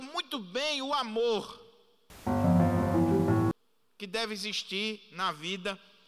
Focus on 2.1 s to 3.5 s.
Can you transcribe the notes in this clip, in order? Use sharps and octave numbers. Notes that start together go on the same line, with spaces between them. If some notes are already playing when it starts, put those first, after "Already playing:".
G1
F2
F3
G1
E3
G3
A2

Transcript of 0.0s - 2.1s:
muito bem o amor